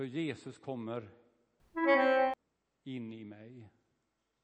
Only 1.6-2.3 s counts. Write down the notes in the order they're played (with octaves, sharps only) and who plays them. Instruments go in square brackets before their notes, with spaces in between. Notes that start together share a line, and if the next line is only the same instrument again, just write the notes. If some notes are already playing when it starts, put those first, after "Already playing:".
[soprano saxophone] E4
C#4
C4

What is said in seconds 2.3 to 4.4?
in i mig